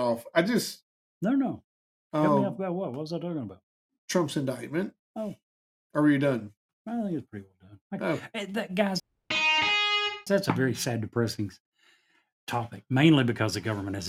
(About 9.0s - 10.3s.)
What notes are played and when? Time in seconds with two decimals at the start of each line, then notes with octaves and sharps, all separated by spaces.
9.31 D#4
9.63 G#4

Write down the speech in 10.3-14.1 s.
that's a very sad, depressing topic. Mainly because the government has